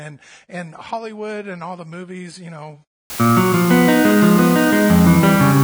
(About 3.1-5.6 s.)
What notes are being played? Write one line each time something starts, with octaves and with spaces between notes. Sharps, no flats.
A#2
F#3
F3
B3
D#4
G#3
F3
B3
D#4
G#3
F2
E3
G3
C#3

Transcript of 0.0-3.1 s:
And and Hollywood and all the movies, you know,